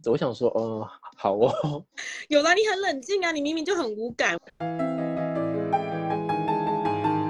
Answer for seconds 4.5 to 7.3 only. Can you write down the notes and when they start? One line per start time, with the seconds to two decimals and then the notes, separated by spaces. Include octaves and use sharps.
4.60 E3 F5
4.79 C4 E5
4.98 E3 D#5
5.16 E3 D#5
5.35 A2 D5
5.54 G#3
5.73 A2 G5
5.91 E3
6.10 G#3 G#5
6.29 D#3 G#5
6.48 G#3 A5
6.67 G#3 A5
6.85 G#2 G#5
7.04 D#3 A5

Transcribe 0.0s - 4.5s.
我想说，呃，好哦。有啦，你很冷静啊，你明明就很无感。